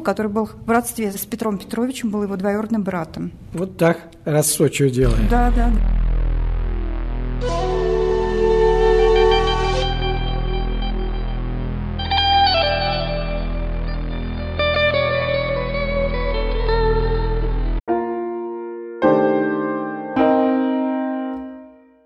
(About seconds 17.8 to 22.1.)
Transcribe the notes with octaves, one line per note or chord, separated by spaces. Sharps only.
A#3 F4 A#4 F5
D#3 A3 D4 G4 C5
C4 D#4 A#4 D#5